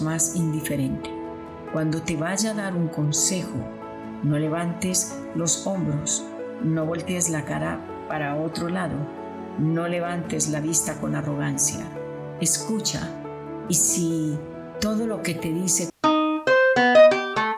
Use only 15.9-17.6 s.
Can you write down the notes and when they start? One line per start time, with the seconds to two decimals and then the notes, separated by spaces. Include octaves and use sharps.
16.04 D#4
16.47 C5
16.76 B3
16.95 D#5
17.11 G4
17.36 A3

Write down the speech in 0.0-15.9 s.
más indiferente. Cuando te vaya a dar un consejo, no levantes los hombros, no voltees la cara para otro lado, no levantes la vista con arrogancia. Escucha y si todo lo que te dice